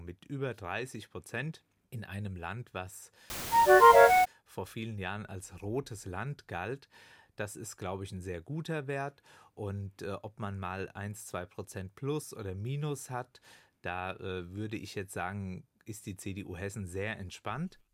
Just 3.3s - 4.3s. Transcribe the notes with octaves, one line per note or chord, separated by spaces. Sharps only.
A#5
F#4 D5
A#4 A#5 C6
A#4 C#5 E5 F5
F#5